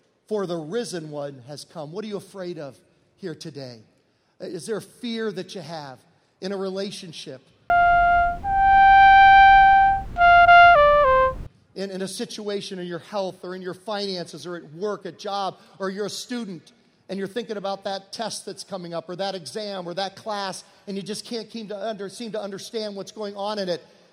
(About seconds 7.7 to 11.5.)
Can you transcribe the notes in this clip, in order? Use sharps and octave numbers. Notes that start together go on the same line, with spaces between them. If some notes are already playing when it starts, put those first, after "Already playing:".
Already playing: F5
G5
F5
F5
D5
C5